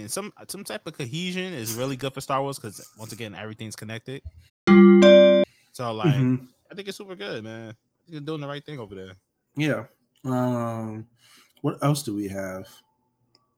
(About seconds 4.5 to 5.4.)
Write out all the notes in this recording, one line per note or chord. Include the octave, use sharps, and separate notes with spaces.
G3 F4
C4 D5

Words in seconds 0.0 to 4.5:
And some some type of cohesion is really good for Star Wars because once again everything's connected.